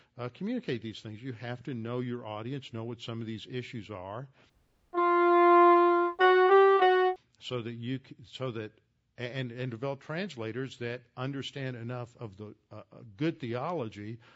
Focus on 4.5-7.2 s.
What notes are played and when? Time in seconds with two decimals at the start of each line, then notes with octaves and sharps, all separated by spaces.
4.96 F4
6.19 F#4
6.49 G4
6.80 F#4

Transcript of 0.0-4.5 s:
uh, communicate these things. You have to know your audience, know what some of these issues are,